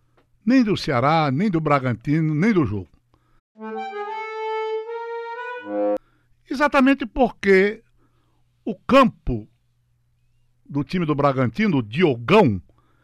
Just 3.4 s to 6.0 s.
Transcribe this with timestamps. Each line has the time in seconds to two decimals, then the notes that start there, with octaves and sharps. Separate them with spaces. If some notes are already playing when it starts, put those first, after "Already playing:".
3.58 A3
3.77 G5
3.92 G#4
4.06 A4
4.87 A#4
5.36 B4
5.59 G#2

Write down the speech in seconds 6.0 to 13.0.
Exatamente porque o campo do time do Bragantino, o Diogão,